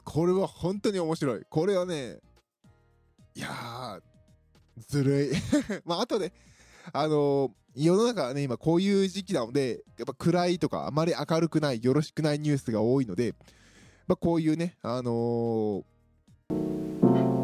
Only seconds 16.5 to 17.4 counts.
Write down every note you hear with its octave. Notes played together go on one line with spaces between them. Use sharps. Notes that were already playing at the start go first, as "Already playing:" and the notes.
Already playing: D#3 F#3 A3
C3 F#3 A3 C4 F4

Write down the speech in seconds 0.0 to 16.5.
これは本当に面白い。これはね、いやー、ずるい。まあ、あとね、あのー、世の中はね、今こういう時期なので、やっぱ暗いとかあまり明るくない、よろしくないニュースが多いので、まあ、こういうね、あのー、